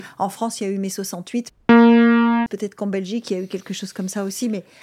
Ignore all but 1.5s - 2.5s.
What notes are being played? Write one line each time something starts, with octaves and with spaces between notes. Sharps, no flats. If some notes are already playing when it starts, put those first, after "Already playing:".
A#3